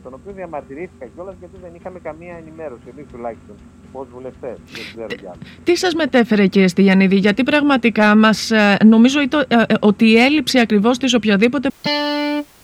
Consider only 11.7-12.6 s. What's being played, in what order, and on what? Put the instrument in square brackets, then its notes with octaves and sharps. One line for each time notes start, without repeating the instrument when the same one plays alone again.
[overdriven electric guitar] D4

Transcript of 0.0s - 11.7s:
τον οποίο διαμαρτυρήθηκα κιόλας γιατί δεν είχαμε καμία ενημέρωση, εμείς τουλάχιστον, ως βουλευτές. Τι σας μετέφερε, κύριε Στυλιανίδη, γιατί πραγματικά μας νομίζω ότι η έλλειψη ακριβώς της οποιαδήποτε